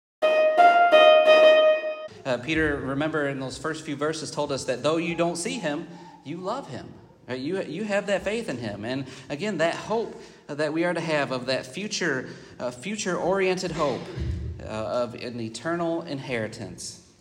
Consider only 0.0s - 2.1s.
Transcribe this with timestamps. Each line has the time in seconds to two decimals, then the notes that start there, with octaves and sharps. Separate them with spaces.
0.23 D#5
0.58 F5
0.92 D#5
1.27 D#5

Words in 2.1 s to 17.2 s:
uh, Peter, remember in those first few verses, told us that though you don't see him, you love him. Right? You, you have that faith in him. And again, that hope, that we are to have of that future, uh, future oriented hope uh, of an eternal inheritance.